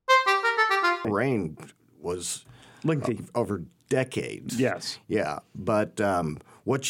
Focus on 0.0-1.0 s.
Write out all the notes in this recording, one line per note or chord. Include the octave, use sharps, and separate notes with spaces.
C5
G4
A#4
A4
G4
F4